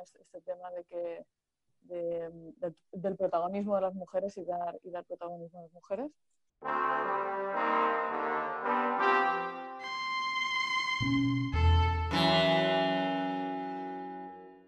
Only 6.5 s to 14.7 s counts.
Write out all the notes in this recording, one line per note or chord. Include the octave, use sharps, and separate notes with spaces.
D2 C4
G3
G2 A#3 C4 D#4
D#2 D3
G3 B3 C4 D4
F3 C4 G4
C6
B2 C4 C#4
E2 A4
F#2 E3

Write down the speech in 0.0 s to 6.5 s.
este, este tema de que del protagonismo de las mujeres y dar, y dar protagonismo a las mujeres.